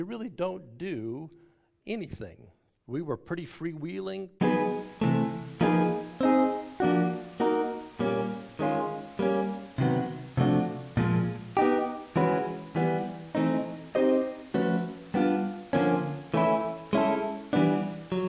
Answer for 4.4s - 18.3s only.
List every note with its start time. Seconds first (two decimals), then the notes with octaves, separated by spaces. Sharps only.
4.41 F#3 B3 D#4 G#4 B4
5.01 C3 E3 A3
5.61 F3 A#3 D#4 G#4 B4
6.21 C4 D#4 G#4
6.80 F3 A#3 D4 F#4
7.40 A#3 D#4 F#4 A#4
7.99 A#2 G3 A#3 C#4
8.59 D#3 G#3 C#4 F4
9.19 G3 A#3 C#4
9.78 C3 D#3 F#3 B3
10.37 C3 F3 A3 D4 F#4
10.97 A#2 F3 G#3
11.57 B3 D#4 G4
12.16 E3 G#3 C#4 F#4 B4
12.76 E3 G3 B3
13.35 E3 A3 C4 D#4
13.95 C4 D#4 G4 C5 D#5
14.54 F3 A3 C#4 F#4 B4
15.14 G3 B3 D4 F4
15.73 D3 F3 A#3 C#4
16.34 E3 A3 C#4 E4
16.93 G#3 C#4 E4 A4
17.53 E3 G3 B3 D4
18.12 F#3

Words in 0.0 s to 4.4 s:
really don't do anything. We were pretty freewheeling,